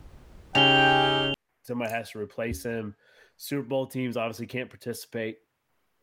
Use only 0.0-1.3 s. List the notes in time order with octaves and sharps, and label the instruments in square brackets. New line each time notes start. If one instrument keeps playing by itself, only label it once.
[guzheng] C#3 [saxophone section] C#4 D#4 G4 [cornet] G5 [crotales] F7 G7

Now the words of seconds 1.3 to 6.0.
Somebody has to replace him. Super Bowl teams obviously can't participate.